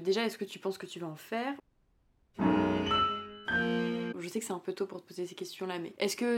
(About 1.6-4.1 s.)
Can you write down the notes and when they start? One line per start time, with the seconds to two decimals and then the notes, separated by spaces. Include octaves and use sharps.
2.39 B1 F#2 G#3
2.86 E6 F#7
3.48 F3 A#3 G6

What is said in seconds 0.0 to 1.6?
Déjà, est-ce que tu penses que tu vas en faire?